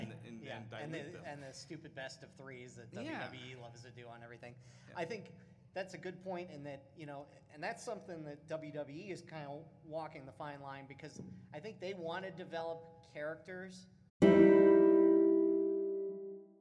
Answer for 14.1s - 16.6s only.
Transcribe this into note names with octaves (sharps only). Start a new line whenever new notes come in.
G3 D#4 E4